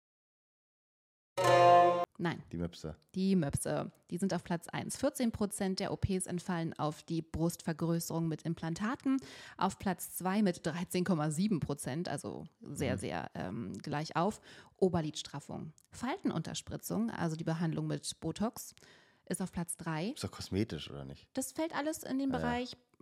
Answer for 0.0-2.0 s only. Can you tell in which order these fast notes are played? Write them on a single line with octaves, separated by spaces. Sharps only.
F#3 A#3 F4 F3